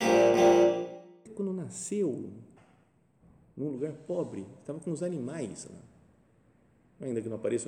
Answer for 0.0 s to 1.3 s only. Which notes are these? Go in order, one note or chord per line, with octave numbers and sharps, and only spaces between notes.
A#1 A#2 G3 A#3 G4
A#1 A#2 G3 A#3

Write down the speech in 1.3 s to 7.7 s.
quando nasceu, num lugar pobre, estava com os animais lá. Ainda que não apareça